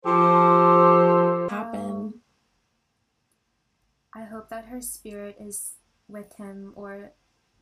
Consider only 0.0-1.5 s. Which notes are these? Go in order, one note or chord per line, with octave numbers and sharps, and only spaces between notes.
F3 G4 A4 C5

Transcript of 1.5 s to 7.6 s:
happen. I hope that her spirit is with him or